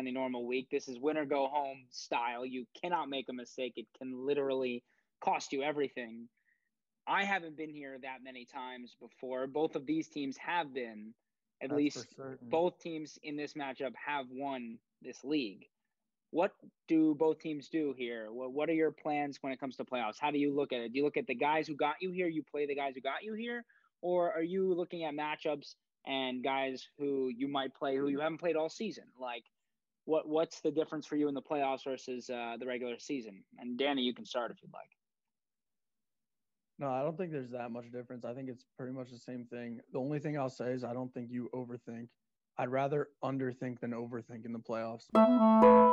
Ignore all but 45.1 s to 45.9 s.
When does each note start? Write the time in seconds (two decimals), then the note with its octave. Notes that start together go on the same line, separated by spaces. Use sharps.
45.15 A3 E5
45.26 B3
45.39 A3
45.62 B4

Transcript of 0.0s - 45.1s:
any normal week. This is win or go home style. You cannot make a mistake, it can literally cost you everything. I haven't been here that many times before. Both of these teams have been. At That's least both teams in this matchup have won this league. What do both teams do here? What, what are your plans when it comes to playoffs? How do you look at it? Do you look at the guys who got you here? You play the guys who got you here? Or are you looking at matchups and guys who you might play who you haven't played all season? Like, what what's the difference for you in the playoffs versus uh, the regular season? And Danny, you can start if you'd like. No, I don't think there's that much difference. I think it's pretty much the same thing. The only thing I'll say is I don't think you overthink. I'd rather underthink than overthink in the playoffs.